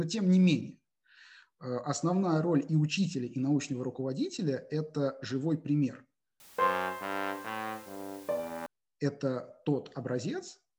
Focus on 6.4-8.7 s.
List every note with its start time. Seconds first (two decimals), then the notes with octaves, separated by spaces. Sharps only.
6.58 F#2 C5
7.01 G2
7.44 A2
7.86 G2
8.29 E2 D5